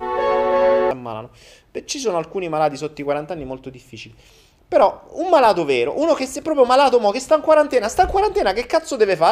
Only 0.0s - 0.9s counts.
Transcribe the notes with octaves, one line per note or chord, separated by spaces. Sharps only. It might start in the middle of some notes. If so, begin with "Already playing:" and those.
Already playing: B3 F#4 A4
C#5
C#5